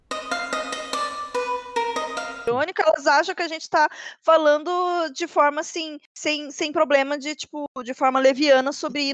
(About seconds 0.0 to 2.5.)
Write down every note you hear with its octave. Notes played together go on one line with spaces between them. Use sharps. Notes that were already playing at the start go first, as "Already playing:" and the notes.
D#5
F5
D#5
D#5
D5
B4
A#4
D#5
F5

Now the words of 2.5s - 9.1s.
irônica, elas acham que a gente tá falando de forma assim, sem, sem problema de, tipo, de forma leviana sobre ir